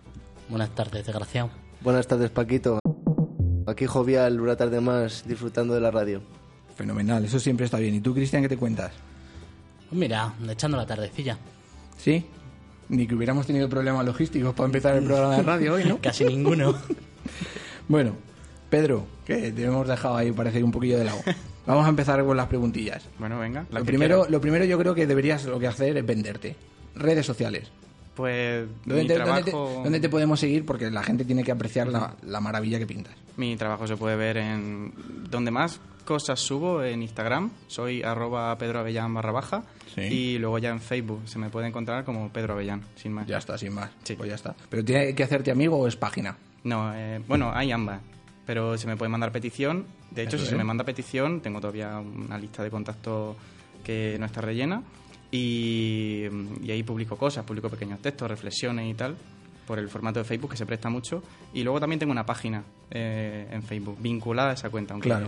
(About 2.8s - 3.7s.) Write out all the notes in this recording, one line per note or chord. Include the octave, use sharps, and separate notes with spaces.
D#3
D#3
D#3
F2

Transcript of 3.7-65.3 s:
Aquí jovial, una tarde más, disfrutando de la radio. Fenomenal, eso siempre está bien. ¿Y tú, Cristian, qué te cuentas? Mira, echando la tardecilla. ¿Sí? Ni que hubiéramos tenido problemas logísticos para empezar el programa de radio hoy, ¿no? Casi ninguno. Bueno, Pedro, que te hemos dejado ahí, parece un poquillo de lado. Vamos a empezar con las preguntillas. Bueno, venga. la Lo primero, lo primero yo creo que deberías lo que hacer es venderte. Redes sociales. Pues ¿Dónde mi te, dónde te- trabajo, dónde te podemos seguir? Porque la gente tiene que apreciar la, la maravilla que pintas. mi trabajo se puede ver en... Donde más cosas subo, en Instagram, soy arroba Pedro Avellán barra baja. Sí. Y luego ya en Facebook se me puede encontrar como Pedro Avellán, sin más. Ya está, sin más. Sí. Pues ya está. ¿Pero tiene que hacerte amigo o es página? No, eh, bueno, hay ambas. Pero se me puede mandar petición. De hecho, Eso si se me manda petición, tengo todavía una lista de contactos que no está rellena. Y, y ahí publico cosas, publico pequeños textos, reflexiones y tal, por el formato de Facebook que se presta mucho. Y luego también tengo una página eh, en Facebook vinculada a esa cuenta, aunque Claro.